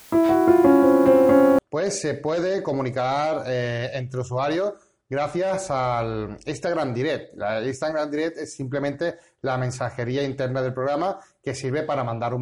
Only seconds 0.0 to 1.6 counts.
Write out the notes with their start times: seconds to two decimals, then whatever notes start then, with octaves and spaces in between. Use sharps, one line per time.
0.12 E4
0.29 F#4
0.47 F4
0.64 C#4
0.82 C4
1.06 C4
1.29 C#4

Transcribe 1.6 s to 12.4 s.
Pues se puede comunicar eh, entre usuarios gracias al Instagram Direct. El Instagram Direct es simplemente la mensajería interna del programa que sirve para mandar un